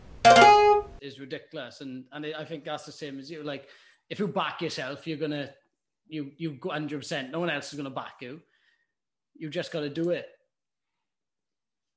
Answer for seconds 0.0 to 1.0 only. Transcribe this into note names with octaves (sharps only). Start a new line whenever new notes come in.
A#3
C5
A#3
G#4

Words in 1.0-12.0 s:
is ridiculous," and and I think that's the same as you. Like if you back yourself, you're gonna you you go hundred percent. No one else is gonna back you. you've just got to do it.